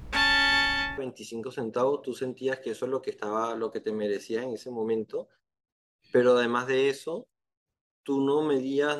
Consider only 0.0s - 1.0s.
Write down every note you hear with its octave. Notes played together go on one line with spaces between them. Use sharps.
C#4 A5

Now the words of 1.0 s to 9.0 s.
25 centavos, tú sentías que eso es lo que estaba, lo que te merecías en ese momento. Pero además de eso, tú no medías,